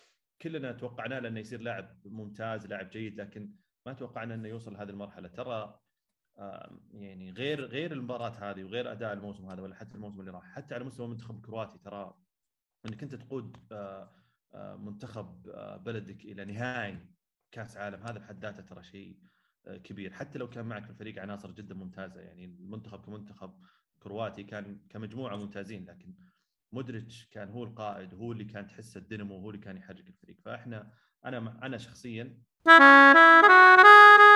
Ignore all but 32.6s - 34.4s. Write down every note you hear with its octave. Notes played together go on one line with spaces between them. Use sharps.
E4
C#4
E4
G#4
F#4
F#4
G#4
G#4